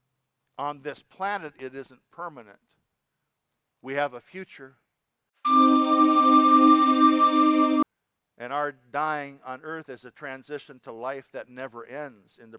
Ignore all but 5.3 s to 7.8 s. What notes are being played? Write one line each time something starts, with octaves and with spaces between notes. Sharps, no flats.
C4 D#4 D6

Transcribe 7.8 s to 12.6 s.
and our dying on earth is a transition to life that never ends in the